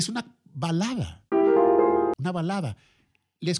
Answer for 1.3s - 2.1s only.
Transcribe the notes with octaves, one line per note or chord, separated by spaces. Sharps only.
E4 G4
A#4
F4 G#4
G#4 C5